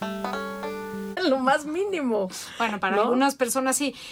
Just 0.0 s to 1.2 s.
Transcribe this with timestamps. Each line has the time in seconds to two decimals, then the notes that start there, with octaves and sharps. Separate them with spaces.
0.01 G3 A3
0.24 B3
0.33 C#4 A4
0.63 D4 A4
0.94 G3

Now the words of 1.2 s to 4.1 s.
en lo más mínimo. Bueno, para algunas personas sí.